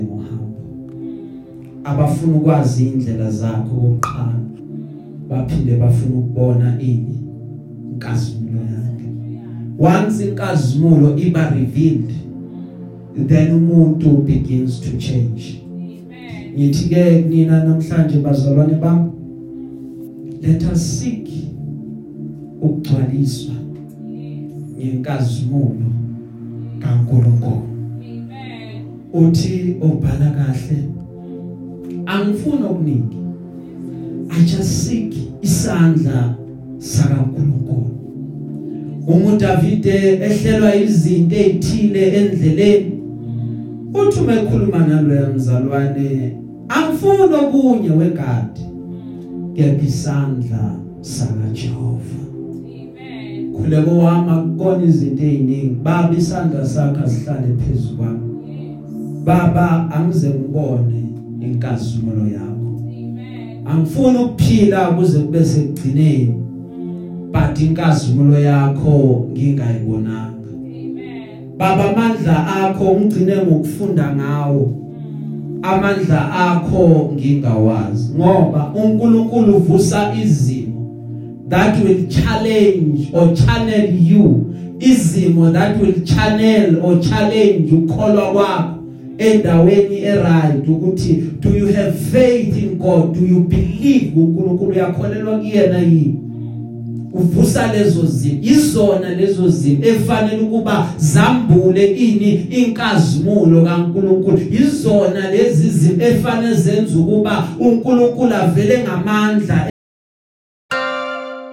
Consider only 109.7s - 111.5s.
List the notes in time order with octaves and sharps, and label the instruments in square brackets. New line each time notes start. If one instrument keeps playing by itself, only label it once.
[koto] C4 [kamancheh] D5 F5 [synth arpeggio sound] F6